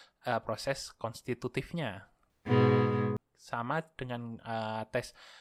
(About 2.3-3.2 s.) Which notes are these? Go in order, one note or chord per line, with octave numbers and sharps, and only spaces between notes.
G#2 B2 G#3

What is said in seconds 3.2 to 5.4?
sama dengan uh, tes